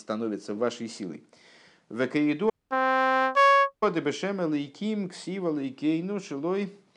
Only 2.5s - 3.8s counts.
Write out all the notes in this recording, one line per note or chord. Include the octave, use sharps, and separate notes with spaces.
C4
C#5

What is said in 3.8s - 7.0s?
адебешем элейким ксива лейкейну шилой